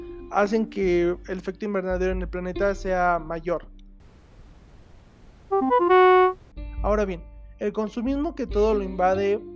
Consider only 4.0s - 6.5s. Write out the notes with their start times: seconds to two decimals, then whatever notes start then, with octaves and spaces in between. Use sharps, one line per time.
5.52 G4
5.61 C4
5.71 B4
5.80 F4
5.89 F#4